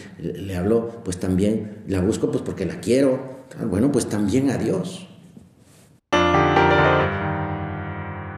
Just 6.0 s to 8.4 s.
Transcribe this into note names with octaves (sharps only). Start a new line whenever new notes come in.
F2 D4 F4
D3 D#4 G4
F2 G4 A#4
A#4 D5
D3
C5 D#5
G2
D#3